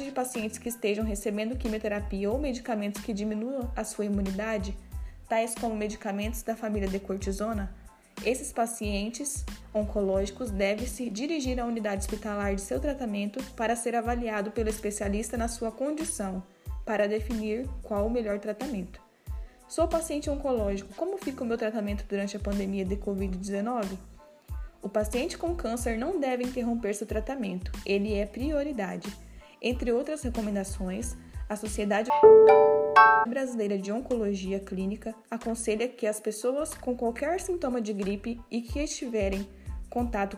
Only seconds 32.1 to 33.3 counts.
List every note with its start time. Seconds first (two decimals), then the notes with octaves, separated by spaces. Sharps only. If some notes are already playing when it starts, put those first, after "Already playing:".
Already playing: D5 A5 C#6
32.23 A4
32.47 D5 G5 B5
32.96 F#5 A5 C#6 E6 G6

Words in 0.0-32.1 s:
de pacientes que estejam recebendo quimioterapia ou medicamentos que diminuam a sua imunidade, tais como medicamentos da família de cortisona, esses pacientes oncológicos devem se dirigir à unidade hospitalar de seu tratamento para ser avaliado pelo especialista na sua condição, para definir qual o melhor tratamento. Sou paciente oncológico. Como fica o meu tratamento durante a pandemia de Covid-19? O paciente com câncer não deve interromper seu tratamento, ele é prioridade. Entre outras recomendações, a Sociedade